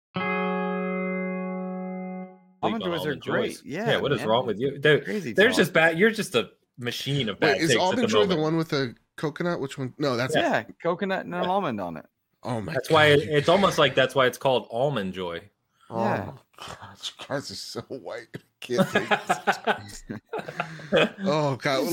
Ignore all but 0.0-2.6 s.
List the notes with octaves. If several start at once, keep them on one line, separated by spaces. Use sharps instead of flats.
F#3 G#4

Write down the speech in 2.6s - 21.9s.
Almond joys are great. joys. Yeah, what is man. wrong with you? Dude, crazy. there's talk. just bad. You're just a machine of bad Wait, is takes at almond the joy the one with the coconut? Which one? No, that's yeah, coconut and an almond on it. Oh my That's god! why it, it's almost like that's why it's called almond joy. Oh Yeah. Gosh, cars are so white. I Can't take this. oh god!